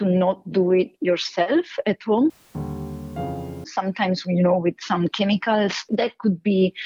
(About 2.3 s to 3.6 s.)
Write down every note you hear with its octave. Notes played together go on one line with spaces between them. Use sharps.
D#2 D3 G3
F2 C#3 E3 F5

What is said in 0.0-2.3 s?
not do it yourself at home